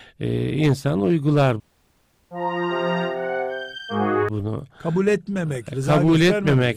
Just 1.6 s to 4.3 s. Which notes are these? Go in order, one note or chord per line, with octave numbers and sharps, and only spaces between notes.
F3 A#5
C3
F#5
G6
G#2 A#3 F#4 G#4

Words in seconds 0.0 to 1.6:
e, insan uygular